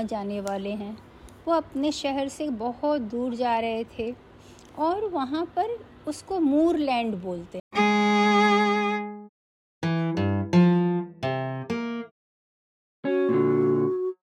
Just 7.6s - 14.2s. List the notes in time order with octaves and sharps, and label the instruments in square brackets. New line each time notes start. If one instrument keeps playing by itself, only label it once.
[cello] G#3 G#4
[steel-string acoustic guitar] E3
G2
F3
C3
A#3
[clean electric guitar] C#4 [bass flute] F#4
[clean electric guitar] A#2 D3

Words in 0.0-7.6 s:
जाने वाले हैं। वो अपने शहर से बहुत दूर जा रहे थे और वहाँ पर उसको मूर लैंड बोलते